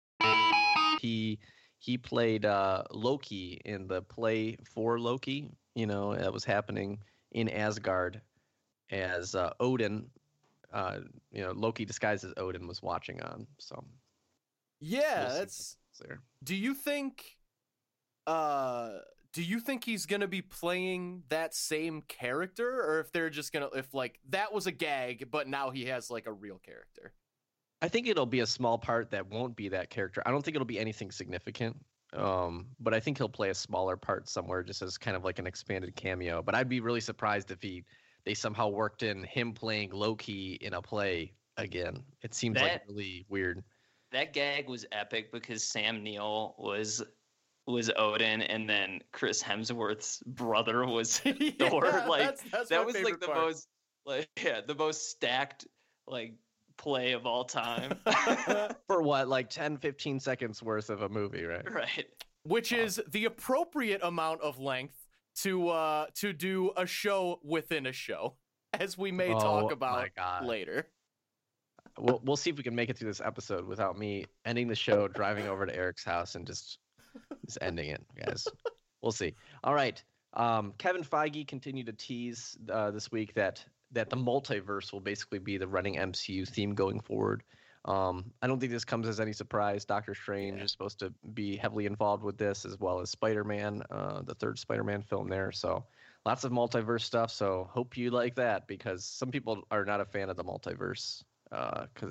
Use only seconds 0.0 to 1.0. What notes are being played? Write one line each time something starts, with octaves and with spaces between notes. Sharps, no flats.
E4 A4
E4
G#5
D#4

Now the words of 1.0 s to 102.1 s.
he he played uh, Loki in the play for Loki. You know that was happening in Asgard as uh, Odin. Uh, you know Loki disguised as Odin was watching on. So yeah, that's. there. Do you think? Uh, do you think he's gonna be playing that same character, or if they're just gonna if like that was a gag, but now he has like a real character? I think it'll be a small part that won't be that character. I don't think it'll be anything significant. Um, but I think he'll play a smaller part somewhere just as kind of like an expanded cameo. But I'd be really surprised if he they somehow worked in him playing Loki in a play again. It seems like really weird. That gag was epic because Sam Neill was was Odin, and then Chris Hemsworth's brother was Thor. Yeah, Like that's- that's my that was like the part. most like yeah the most stacked like play of all time. For what, like 10, 15 seconds worth of a movie, right? right. which is the appropriate amount of length to uh to do a show within a show, as we may Oh, talk about later. We'll we'll see if we can make it through this episode without me ending the show, driving over to Erik's house, and just just ending it, guys. We'll see. All right. Um, Kevin Feige continued to tease uh, this week that that the multiverse will basically be the running MCU theme going forward. Um, I don't think this comes as any surprise. Doctor Strange Yeah. is supposed to be heavily involved with this, as well as Spider Man, uh, the third Spider Man film there. So lots of multiverse stuff. So hope you like that because some people are not a fan of the multiverse because